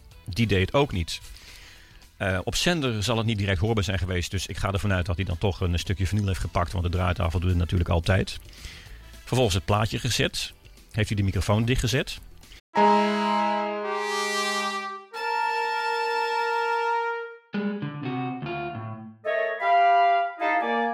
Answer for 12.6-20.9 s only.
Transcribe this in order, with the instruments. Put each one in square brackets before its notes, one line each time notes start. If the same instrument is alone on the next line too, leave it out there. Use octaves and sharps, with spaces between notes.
[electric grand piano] G#3 G#5 A#5 [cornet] E4
[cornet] G4
[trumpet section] A#4 [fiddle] A5
[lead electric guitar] G3 G#3
D3
C3 F#4
D2 F4
A2
[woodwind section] A3 A4 A#4 C#5 D#5
G4 F5 B5
D#4 E4 G4 A4 D#5 F5
A#3 D5 G#5